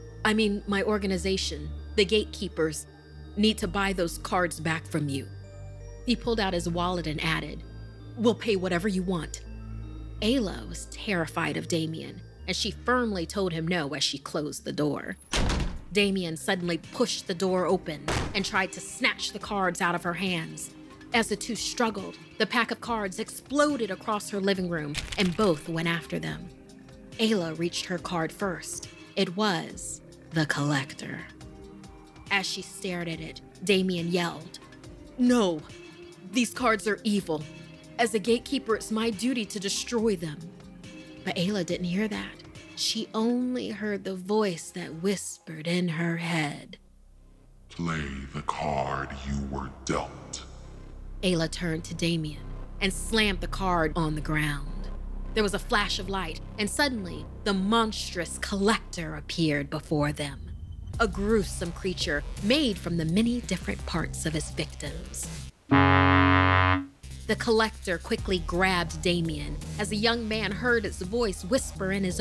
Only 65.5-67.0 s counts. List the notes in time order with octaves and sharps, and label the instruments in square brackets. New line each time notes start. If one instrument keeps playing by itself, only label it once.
[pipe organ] F#2 [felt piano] C#3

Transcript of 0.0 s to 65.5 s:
I mean, my organization, the gatekeepers, need to buy those cards back from you. He pulled out his wallet and added, We'll pay whatever you want. Ayla was terrified of Damien, and she firmly told him no as she closed the door. Damien suddenly pushed the door open and tried to snatch the cards out of her hands. As the two struggled, the pack of cards exploded across her living room, and both went after them. Ayla reached her card first. It was the collector. As she stared at it, Damien yelled, No! These cards are evil. As a gatekeeper, it's my duty to destroy them. But Ayla didn't hear that. She only heard the voice that whispered in her head Play the card you were dealt. Ayla turned to Damien and slammed the card on the ground. There was a flash of light, and suddenly the monstrous collector appeared before them. A gruesome creature made from the many different parts of his victims.